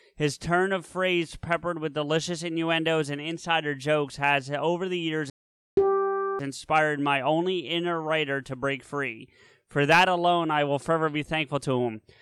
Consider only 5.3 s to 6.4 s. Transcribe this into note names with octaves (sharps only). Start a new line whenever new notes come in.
G4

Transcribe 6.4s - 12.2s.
inspired my only inner writer to break free. For that alone, I will forever be thankful to him.